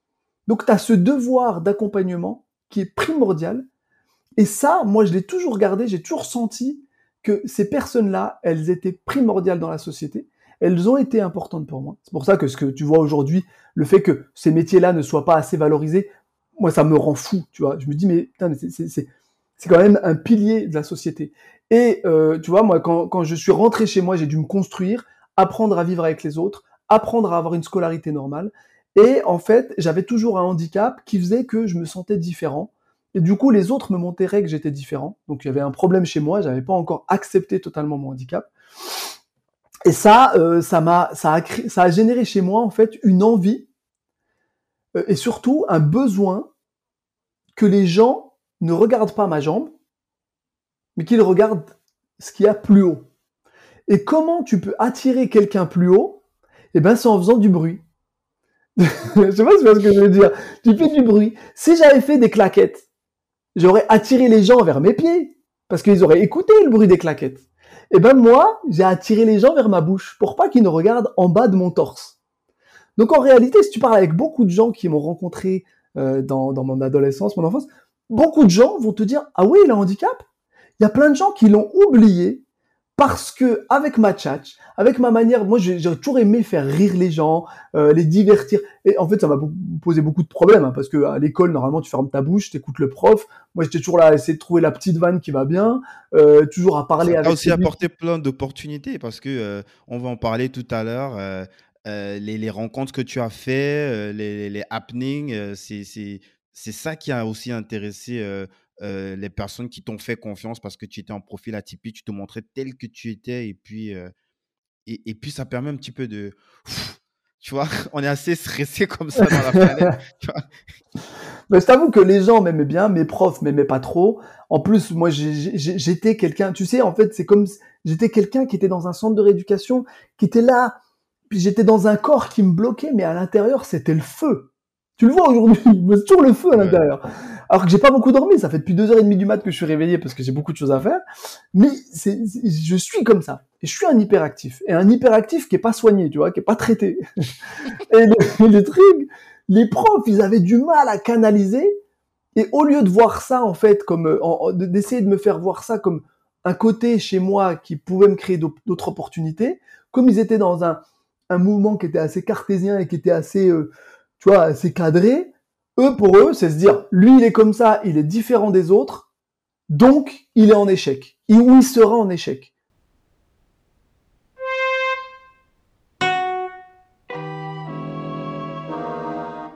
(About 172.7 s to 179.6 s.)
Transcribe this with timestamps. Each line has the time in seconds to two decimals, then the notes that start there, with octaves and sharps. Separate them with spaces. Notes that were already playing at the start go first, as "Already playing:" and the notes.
174.39 C5
176.01 F#4
177.10 D#3 G4 B4 B5
177.68 E1 E4 C#5
178.68 E2 D#3 A#3 D#4